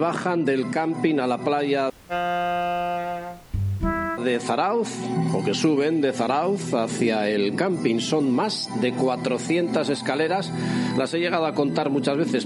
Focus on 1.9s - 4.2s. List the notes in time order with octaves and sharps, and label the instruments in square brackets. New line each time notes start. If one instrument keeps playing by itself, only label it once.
[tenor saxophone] F3
[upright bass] G2
[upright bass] E2 G3 [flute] E4